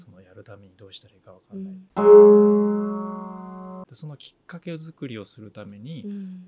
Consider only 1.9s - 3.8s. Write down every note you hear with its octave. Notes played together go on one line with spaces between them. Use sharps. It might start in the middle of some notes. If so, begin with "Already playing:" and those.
F#3 G#3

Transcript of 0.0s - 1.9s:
そのやるためにどうしたらいいか分かんない、うん。